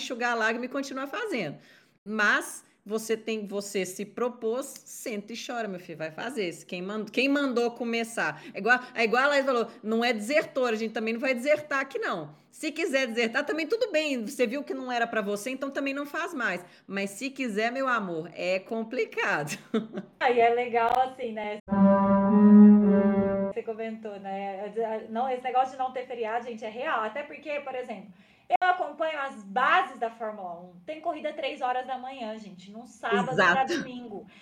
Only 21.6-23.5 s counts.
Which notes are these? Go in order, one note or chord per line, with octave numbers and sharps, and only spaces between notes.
G3
G#3
G3